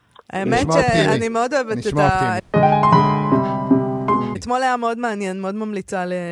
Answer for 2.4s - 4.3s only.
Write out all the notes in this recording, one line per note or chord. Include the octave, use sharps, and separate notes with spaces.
D3 G#3 D#5
G5
G#5
C6
D3 G#3 B5
C3 G3
C3 G3
B2 G#3 C6